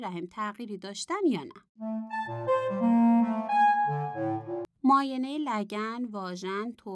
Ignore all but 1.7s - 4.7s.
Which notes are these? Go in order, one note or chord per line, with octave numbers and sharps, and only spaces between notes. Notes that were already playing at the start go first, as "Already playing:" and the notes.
A3
A5
A#2
C5
G3
A#3
A3
G#5
D3
A2
A#2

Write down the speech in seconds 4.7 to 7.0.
معاینه لگن، واژن،